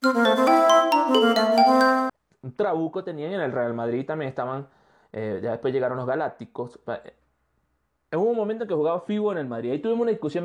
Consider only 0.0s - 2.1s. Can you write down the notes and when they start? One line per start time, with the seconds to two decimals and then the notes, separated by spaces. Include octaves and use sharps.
0.03 C4 F6
0.14 A#3
0.25 A3 C5
0.36 C4
0.47 E4 G5
0.70 C6
0.91 D4 A#5
1.07 C4
1.15 A4
1.21 A#3
1.36 A3 E5
1.51 A#3
1.58 G5
1.66 C4
1.81 G6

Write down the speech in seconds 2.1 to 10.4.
trabuco tenían en el Real Madrid también estaban, eh, ya después llegaron los Galácticos. Eh, hubo un momento en que jugaba Figo en el Madrid, ahí tuvimos una discusión